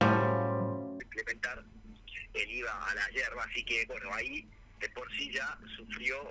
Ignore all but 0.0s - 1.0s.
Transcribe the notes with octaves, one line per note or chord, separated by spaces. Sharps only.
F#2 A2 F3 G3 A3 C#4